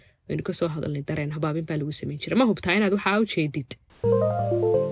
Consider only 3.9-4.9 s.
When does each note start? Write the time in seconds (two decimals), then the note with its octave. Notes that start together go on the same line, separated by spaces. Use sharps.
4.04 A2 G3 A#4
4.12 C5
4.21 D#5
4.30 F5
4.39 A2 G3 D5
4.51 F4
4.63 A4
4.74 D3 G3 C5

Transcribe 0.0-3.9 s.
waynu ka soo hadalnay dareen habaabin baa lagu samayn jira ma hubtaa inaad waxaa ujeedid